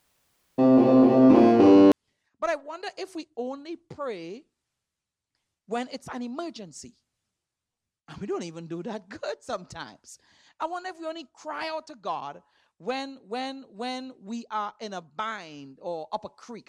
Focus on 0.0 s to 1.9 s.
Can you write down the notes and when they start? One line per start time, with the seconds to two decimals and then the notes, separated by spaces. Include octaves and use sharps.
0.58 C3
0.78 A#2
0.83 C3
1.03 A#2
1.08 C3
1.30 G#2
1.34 A#2
1.59 G2